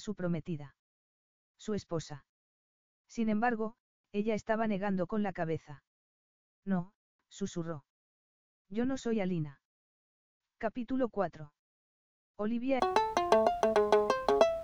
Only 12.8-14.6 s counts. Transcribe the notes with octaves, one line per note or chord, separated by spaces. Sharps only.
F#4
A4
F4
A3
F5
A3
G#3
G#3
C5
C#3
E5